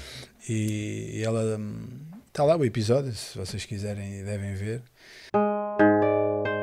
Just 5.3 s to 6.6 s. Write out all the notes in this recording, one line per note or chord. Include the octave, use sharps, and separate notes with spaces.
G#3
G#2
D5
C5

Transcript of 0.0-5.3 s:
e, e ela está lá o episódio, se vocês quiserem e devem ver.